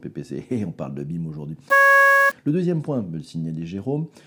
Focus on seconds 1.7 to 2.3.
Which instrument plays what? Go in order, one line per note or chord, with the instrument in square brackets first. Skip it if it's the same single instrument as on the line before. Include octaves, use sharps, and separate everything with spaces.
[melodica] C#5